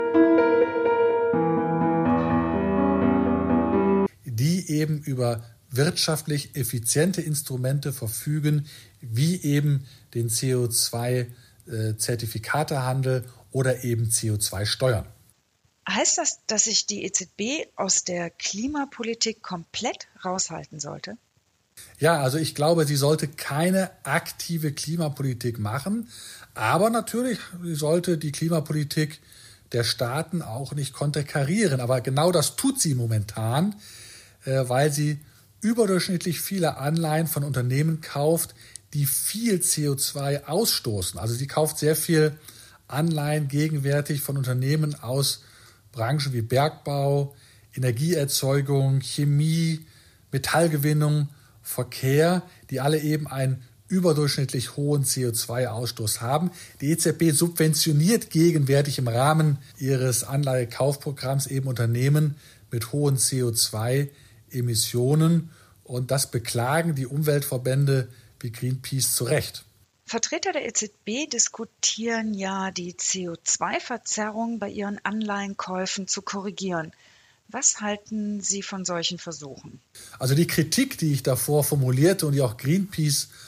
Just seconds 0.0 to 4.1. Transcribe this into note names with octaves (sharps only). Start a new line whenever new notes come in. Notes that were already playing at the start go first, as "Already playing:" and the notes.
Already playing: E4 A#4
E4
A#4
A#4
A#4
A#4
E3
E3
E3
E2
E2
G3
C#4
E2
E2
E2
G3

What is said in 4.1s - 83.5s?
die eben über wirtschaftlich effiziente Instrumente verfügen, wie eben den CO2-Zertifikatehandel oder eben CO2-Steuern. Heißt das, dass sich die EZB aus der Klimapolitik komplett raushalten sollte? Ja, also ich glaube, sie sollte keine aktive Klimapolitik machen, aber natürlich sollte die Klimapolitik der Staaten auch nicht konterkarieren. Aber genau das tut sie momentan, äh, weil sie überdurchschnittlich viele Anleihen von Unternehmen kauft, die viel CO2 ausstoßen. Also sie kauft sehr viel Anleihen gegenwärtig von Unternehmen aus Branchen wie Bergbau, Energieerzeugung, Chemie, Metallgewinnung, Verkehr, die alle eben einen überdurchschnittlich hohen CO2-Ausstoß haben. Die EZB subventioniert gegenwärtig im Rahmen ihres Anleihekaufprogramms eben Unternehmen mit hohen CO2-Emissionen und das beklagen die Umweltverbände wie Greenpeace zu Recht. Vertreter der EZB diskutieren ja, die CO2-Verzerrung bei ihren Anleihenkäufen zu korrigieren. Was halten Sie von solchen Versuchen? Also die Kritik, die ich davor formulierte und die auch Greenpeace